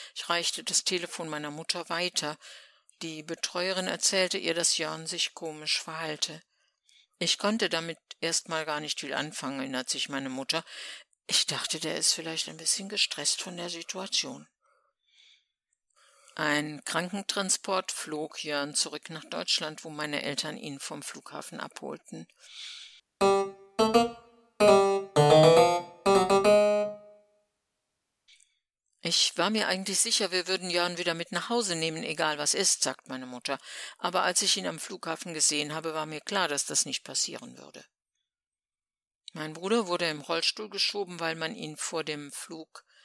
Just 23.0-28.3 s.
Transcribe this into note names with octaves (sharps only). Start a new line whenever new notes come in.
G3
A3
A#3
G#3
G3
D3
D#3
E3
F3
G3
F#3
G3
G#3